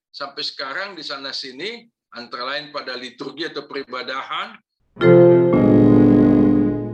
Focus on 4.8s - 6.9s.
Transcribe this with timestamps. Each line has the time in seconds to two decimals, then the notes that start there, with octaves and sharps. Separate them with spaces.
5.01 C3 F3 F4 A4 C5
5.53 G1 A#2 G#3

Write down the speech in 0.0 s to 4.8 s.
sampai sekarang di sana sini antara lain pada liturgi atau peribadahan,